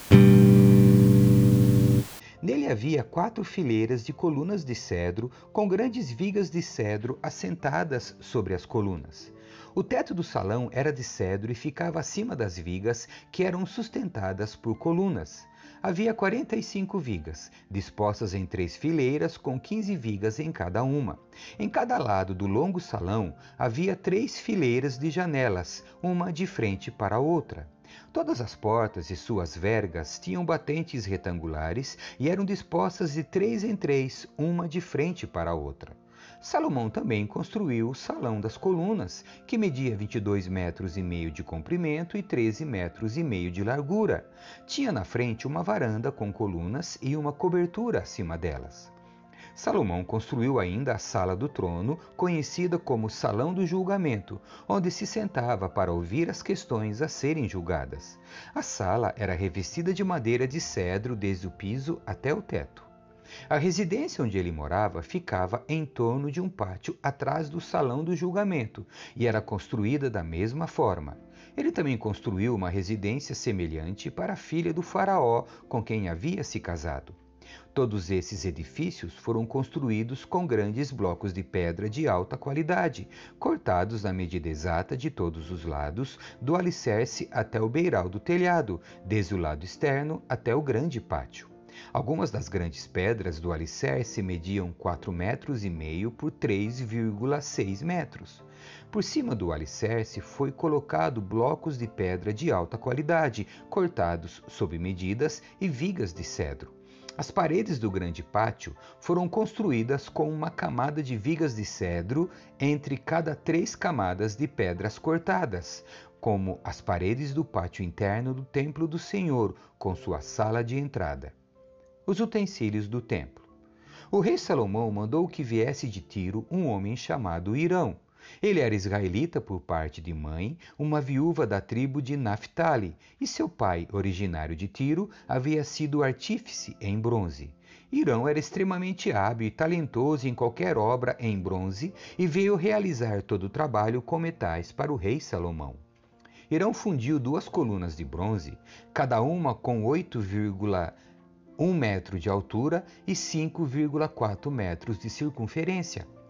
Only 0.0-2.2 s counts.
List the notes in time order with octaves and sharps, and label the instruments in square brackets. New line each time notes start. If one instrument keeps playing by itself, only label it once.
[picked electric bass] A1 G2 B2 G3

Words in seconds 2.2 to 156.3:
Nele havia quatro fileiras de colunas de cedro, com grandes vigas de cedro assentadas sobre as colunas. O teto do salão era de cedro e ficava acima das vigas, que eram sustentadas por colunas. Havia 45 vigas, dispostas em três fileiras, com 15 vigas em cada uma. Em cada lado do longo salão havia três fileiras de janelas, uma de frente para a outra. Todas as portas e suas vergas tinham batentes retangulares e eram dispostas de três em três, uma de frente para a outra. Salomão também construiu o Salão das Colunas, que media 22 metros e meio de comprimento e 13 metros e meio de largura. Tinha na frente uma varanda com colunas e uma cobertura acima delas. Salomão construiu ainda a sala do trono, conhecida como Salão do Julgamento, onde se sentava para ouvir as questões a serem julgadas. A sala era revestida de madeira de cedro desde o piso até o teto. A residência onde ele morava ficava em torno de um pátio atrás do salão do julgamento e era construída da mesma forma. Ele também construiu uma residência semelhante para a filha do Faraó com quem havia se casado. Todos esses edifícios foram construídos com grandes blocos de pedra de alta qualidade, cortados na medida exata de todos os lados, do alicerce até o beiral do telhado, desde o lado externo até o grande pátio. Algumas das grandes pedras do alicerce mediam 4 metros e meio por 3,6 metros. Por cima do alicerce foi colocado blocos de pedra de alta qualidade, cortados sob medidas e vigas de cedro. As paredes do grande pátio foram construídas com uma camada de vigas de cedro entre cada três camadas de pedras cortadas, como as paredes do pátio interno do templo do Senhor, com sua sala de entrada os utensílios do templo. O rei Salomão mandou que viesse de Tiro um homem chamado Irão. Ele era israelita por parte de mãe, uma viúva da tribo de Naphtali, e seu pai, originário de Tiro, havia sido artífice em bronze. Irão era extremamente hábil e talentoso em qualquer obra em bronze e veio realizar todo o trabalho com metais para o rei Salomão. Irão fundiu duas colunas de bronze, cada uma com 8, 1 metro de altura e 5,4 metros de circunferência.